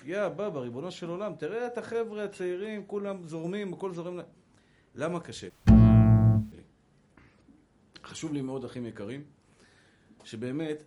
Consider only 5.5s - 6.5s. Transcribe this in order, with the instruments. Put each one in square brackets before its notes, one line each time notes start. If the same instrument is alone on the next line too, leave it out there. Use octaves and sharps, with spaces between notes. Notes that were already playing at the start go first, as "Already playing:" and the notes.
[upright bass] A#1 A2